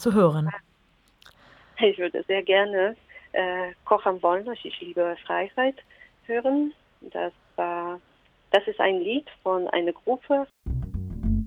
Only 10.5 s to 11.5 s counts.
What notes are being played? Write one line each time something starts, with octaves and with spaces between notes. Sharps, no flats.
C2 B2
F#2
F#2
D1 D3
F#1 A3